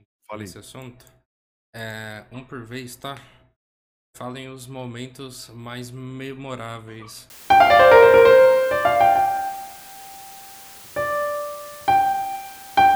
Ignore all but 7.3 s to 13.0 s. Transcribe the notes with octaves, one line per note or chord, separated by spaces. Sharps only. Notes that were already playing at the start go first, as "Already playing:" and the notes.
G5
F5
D5
C5
A#4
C5
A#4
C5
D5
F5
G5
G5
D5
G5
G5